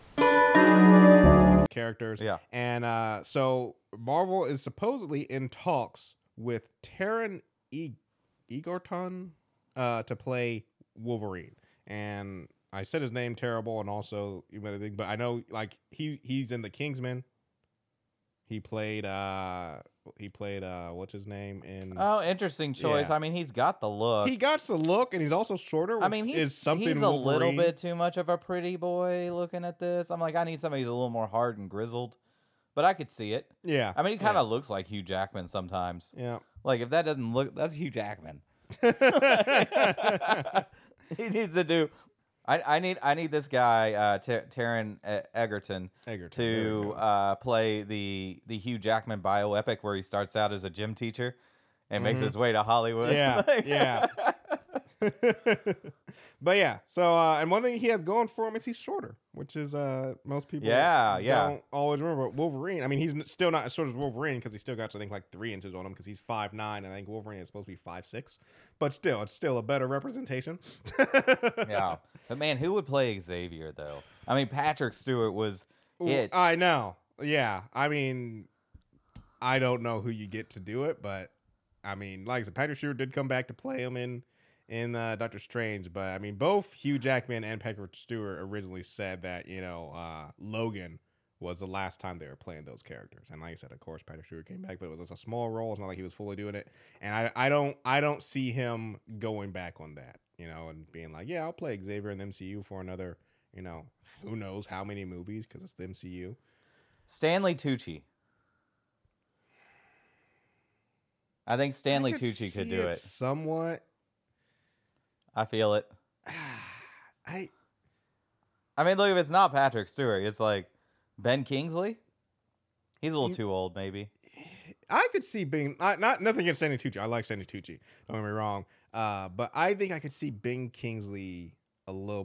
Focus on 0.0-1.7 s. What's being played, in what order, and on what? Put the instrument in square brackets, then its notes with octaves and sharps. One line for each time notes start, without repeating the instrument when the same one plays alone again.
[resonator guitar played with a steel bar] D4 B4
[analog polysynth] F#3 D4 G#4 [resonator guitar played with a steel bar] D#4
[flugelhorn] D5
[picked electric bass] D2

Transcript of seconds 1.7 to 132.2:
characters. Yeah. And uh, so Marvel is supposedly in talks with Taron e- Egerton uh, to play Wolverine. And I said his name terrible, and also you might think, but I know like he he's in the Kingsman. He played uh he played uh what's his name in Oh, interesting choice. Yeah. I mean, he's got the look. he got the look, and he's also shorter. Which I mean, he's, is something he's a little bit too much of a pretty boy looking at this. I'm like, I need somebody who's a little more hard and grizzled, but I could see it. Yeah, I mean, he kind of looks like Hugh Jackman sometimes. yeah. Like, if that doesn't look, that's Hugh Jackman. he needs to do. I, I need I need this guy uh, Ter- Taron E- Egerton, Egerton, to uh, play the the Hugh Jackman bioepic where he starts out as a gym teacher and makes his way to Hollywood. Mm-hmm. Yeah, yeah. but yeah, so uh, and one thing he has going for him is he's shorter, which is uh most people Yeah, yeah. don't always remember. Wolverine, I mean, he's still not as short as Wolverine because he still got I think like three inches on him because he's five nine, and I think Wolverine is supposed to be five six. But still, it's still a better representation. yeah. But man, who would play Xavier though? I mean, Patrick Stewart was it. I know. Yeah, I mean, I don't know who you get to do it, but I mean, like I said, Patrick Stewart did come back to play him in in uh, Doctor Strange, but I mean, both Hugh Jackman and Patrick Stewart originally said that you know uh, Logan was the last time they were playing those characters, and like I said, of course, Patrick Stewart came back, but it was just a small role. It's not like he was fully doing it, and I I don't I don't see him going back on that, you know, and being like, yeah, I'll play Xavier in the MCU for another. You know, who knows how many movies because it's the MCU. Stanley Tucci. I think Stanley I Tucci could do it. Somewhat. I feel it. I I mean, look, if it's not Patrick Stewart, it's like Ben Kingsley. He's a little too old, maybe. I could see being not, not nothing against Stanley Tucci. I like Stanley Tucci. Don't get me wrong. Uh, but I think I could see Ben Kingsley a little